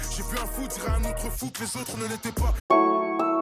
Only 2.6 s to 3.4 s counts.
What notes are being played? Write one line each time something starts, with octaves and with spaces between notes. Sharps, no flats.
F#3 A3 E4 C#6
E6